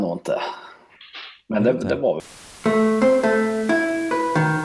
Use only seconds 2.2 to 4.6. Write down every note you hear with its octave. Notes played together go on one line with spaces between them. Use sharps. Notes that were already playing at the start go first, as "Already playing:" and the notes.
A3
C4
A3
E4
B4
D#3